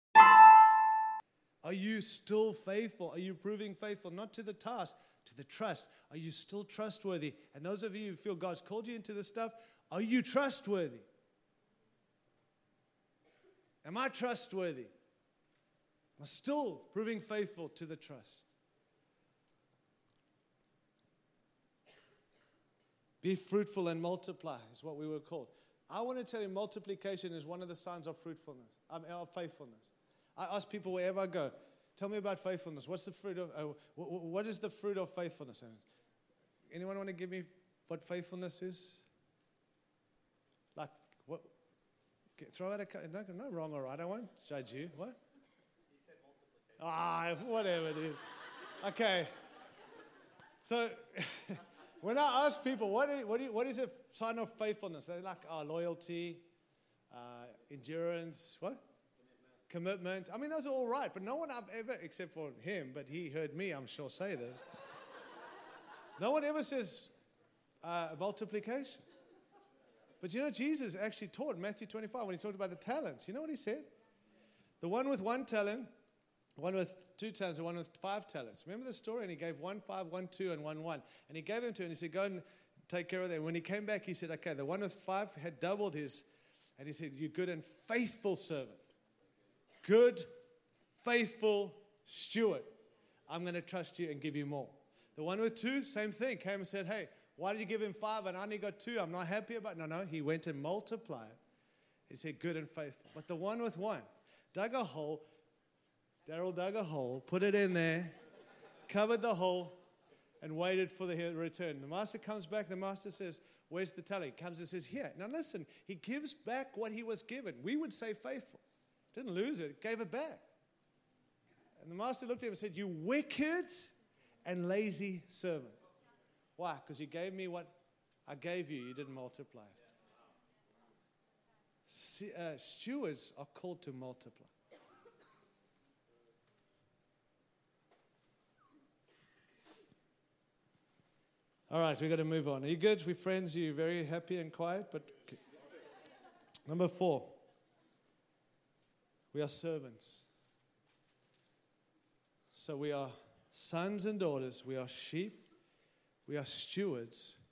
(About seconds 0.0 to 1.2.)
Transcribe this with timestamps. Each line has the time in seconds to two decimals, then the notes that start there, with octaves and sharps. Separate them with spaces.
0.15 A5 B5 C6 E6